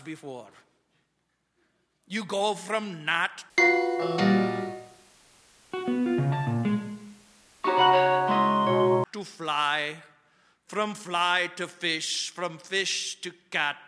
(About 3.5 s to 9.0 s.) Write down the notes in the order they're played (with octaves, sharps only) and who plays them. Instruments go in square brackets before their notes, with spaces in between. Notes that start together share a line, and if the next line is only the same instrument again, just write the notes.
[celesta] F4 F5 [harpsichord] F#4 B4 [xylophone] C7
[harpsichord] E3 F#3
[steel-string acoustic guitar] A#2 G3 [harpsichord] F#4 A#4 D#5
[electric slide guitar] F#4
B3
F4
C#3
A5
A#2
G#3
[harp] D#4 F#4 C#5 [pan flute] G4 [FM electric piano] A#5 C#6
[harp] C#3 F#5 F#6 [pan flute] B5
[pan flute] C#5
[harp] G#3 E4 D#5 [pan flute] C6
[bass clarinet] B2 [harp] C#5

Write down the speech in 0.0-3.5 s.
before. You go from gnat